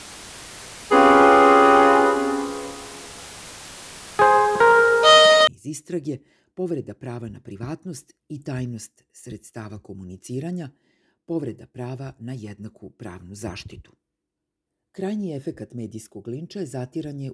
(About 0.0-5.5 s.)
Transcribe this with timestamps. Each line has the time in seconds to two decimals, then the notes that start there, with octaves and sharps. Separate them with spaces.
0.92 C4 C#4 F4 G4 G#4 B4
4.19 G#4 C5
4.60 A#4
5.04 D#5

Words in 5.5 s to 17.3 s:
iz istrage, povreda prava na privatnost i tajnost sredstava komuniciranja, povreda prava na jednaku pravnu zaštitu. Krajnji efekat medijskog linča je zatiranje